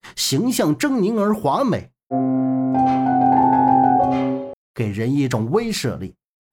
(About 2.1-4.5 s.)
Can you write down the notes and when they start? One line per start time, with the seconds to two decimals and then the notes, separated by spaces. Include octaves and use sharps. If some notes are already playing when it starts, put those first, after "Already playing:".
Already playing: C3 F5
2.74 G5
3.06 F#5
3.21 G5
3.32 G#5
3.36 A5
3.53 G#5
3.68 G5
3.84 F#5
3.99 C3 C#5